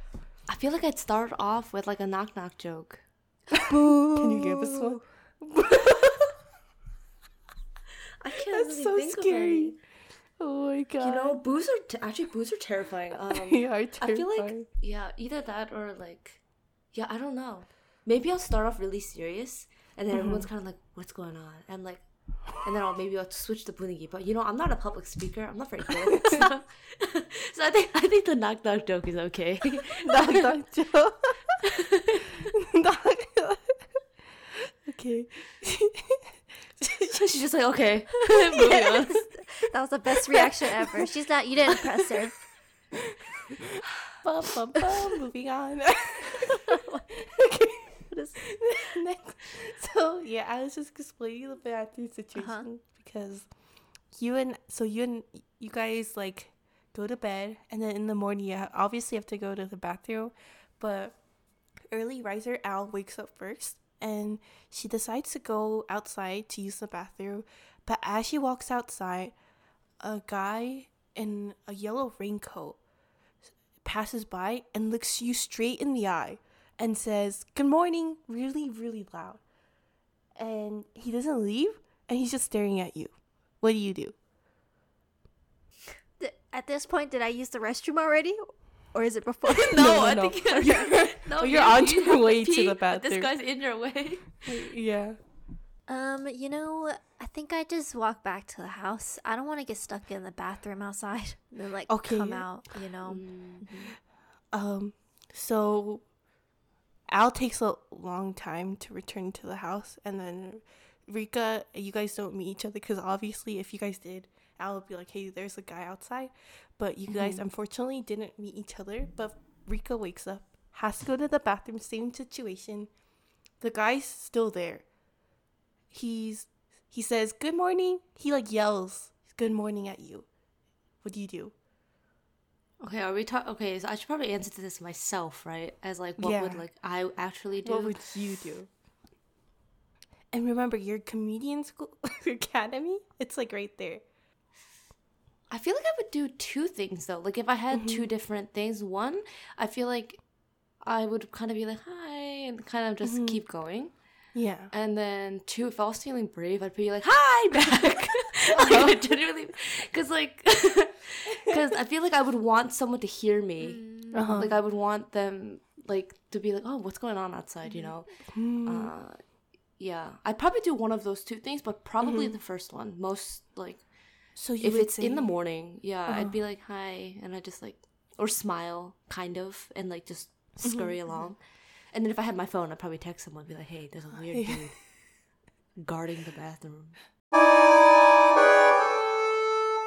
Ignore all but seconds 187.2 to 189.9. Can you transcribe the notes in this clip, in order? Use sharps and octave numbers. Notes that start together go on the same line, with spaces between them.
D#4 E4 D5 G#5
G#4 B4 C#5 D5 G5
A4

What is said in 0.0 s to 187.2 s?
I feel like I'd start off with like a knock knock joke. Can you give us one? I can't That's really so think scary. of any. Oh my god! You know, boos are t- actually boos are terrifying. Um, they are terrifying. I feel like yeah, either that or like, yeah, I don't know. Maybe I'll start off really serious, and then mm-hmm. everyone's kind of like, "What's going on?" And like, and then I'll maybe I'll switch to bunigi. But you know, I'm not a public speaker. I'm not very good. So, so I think I think the knock knock joke is okay. knock knock joke. knock okay. She's just like, okay, moving on. That was the best reaction ever. She's not. You didn't impress her. bum, bum, bum, moving on. okay. Next. So yeah, I was just explaining the bathroom situation uh-huh. because you and so you and you guys like go to bed and then in the morning you obviously have to go to the bathroom, but early riser Al wakes up first and she decides to go outside to use the bathroom. But as she walks outside, a guy in a yellow raincoat passes by and looks you straight in the eye and says, Good morning, really, really loud. And he doesn't leave and he's just staring at you. What do you do? At this point, did I use the restroom already, or is it before? No, I no. think You're, no, you're you- on you your have way to the bathroom. This guy's in your way. yeah. Um, you know, I think I just walk back to the house. I don't want to get stuck in the bathroom outside and then like Okay. come out. You know. Um, so Al takes a long time to return to the house, and then Rika, you guys don't meet each other because obviously, if you guys did, I would be like, "Hey, there's a guy outside," but you guys mm-hmm. unfortunately didn't meet each other. But Rika wakes up, has to go to the bathroom, same situation. The guy's still there. He's he says good morning. He like yells good morning at you. What do you do? Okay, are we talking? Okay, so I should probably answer to this myself, right? As like, what would like I actually do? What would you do? And remember, your comedian school academy, it's like right there. I feel like I would do two things though. Like if I had two different things, one, I feel like I would kind of be like hi and kind of just keep going. Yeah. And then two, if I was feeling brave, I'd be like hi back. like genuinely, because like, because I feel like I would want someone to hear me. Uh-huh. Like I would want them like to be like, oh, what's going on outside? You know. Uh, yeah, I'd probably do one of those two things, but probably mm-hmm. the first one. Most like So you if it's say, in the morning, yeah, I'd uh-huh. be like hi, and I just like or smile kind of, and like just mm-hmm. scurry mm-hmm. along. And then if I had my phone, I'd probably text someone, be like, hey, there's a weird dude guarding the bathroom.